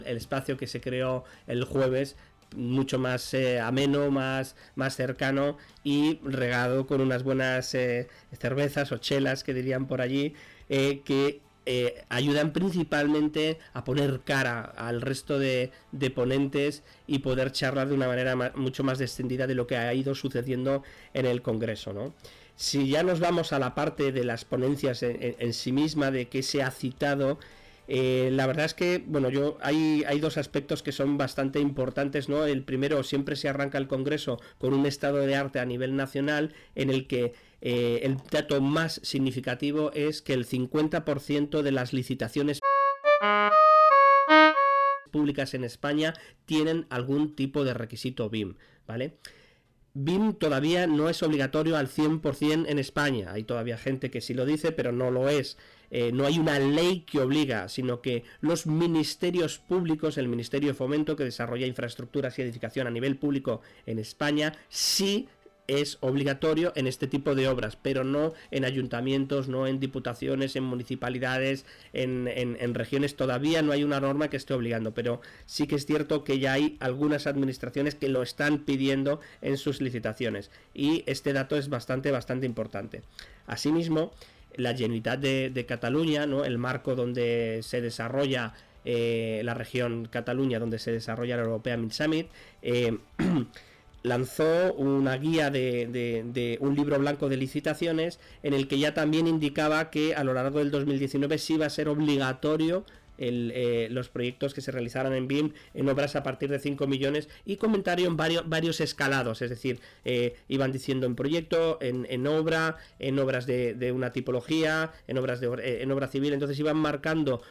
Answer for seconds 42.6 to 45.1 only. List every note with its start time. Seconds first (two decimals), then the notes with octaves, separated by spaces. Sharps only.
42.63 C#5
43.05 D5
43.22 G#3
43.51 D#5
43.91 C#5
44.29 D#4
44.55 C#5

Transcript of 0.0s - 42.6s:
espacio que se creó el jueves mucho más ameno, más, más cercano y regado con unas buenas cervezas o chelas que dirían por allí, que eh, ayudan principalmente a poner cara al resto de, ponentes y poder charlar de una manera mucho más descendida de lo que ha ido sucediendo en el Congreso. ¿no? Si ya nos vamos a la parte de las ponencias en, sí misma, de qué se ha citado, eh, la verdad es que, bueno, yo hay, hay dos aspectos que son bastante importantes, ¿no? El primero, siempre se arranca el Congreso con un estado de arte a nivel nacional en el que eh, el dato más significativo es que el 50% de las licitaciones